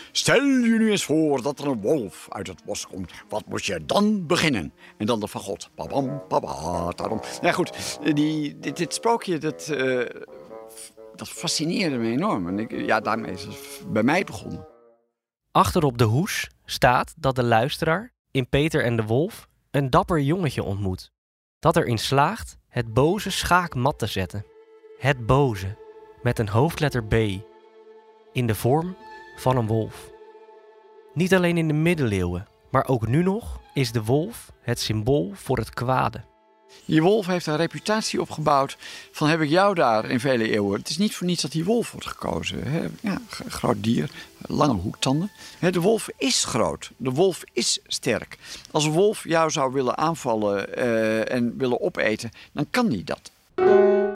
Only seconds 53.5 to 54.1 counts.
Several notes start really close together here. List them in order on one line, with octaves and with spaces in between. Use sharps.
F#4 G4 G#3